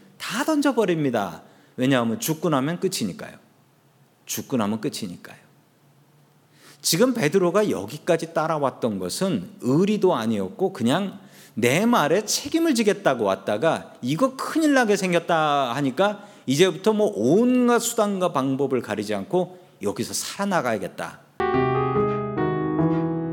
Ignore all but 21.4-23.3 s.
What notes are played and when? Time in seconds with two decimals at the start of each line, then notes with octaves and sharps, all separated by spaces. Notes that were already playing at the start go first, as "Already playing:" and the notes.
Already playing: A3 F#4 G4
21.54 C3 G4
21.75 G#4
21.95 G#3 G#4
22.37 D#3 F#4
22.79 E3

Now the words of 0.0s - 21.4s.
다 던져버립니다. 왜냐하면 죽고 나면 끝이니까요. 죽고 나면 끝이니까요. 지금 베드로가 여기까지 따라왔던 것은 의리도 아니었고 그냥 내 말에 책임을 지겠다고 왔다가 이거 큰일 나게 생겼다 하니까 이제부터 뭐 온갖 수단과 방법을 가리지 않고 여기서 살아나가야겠다.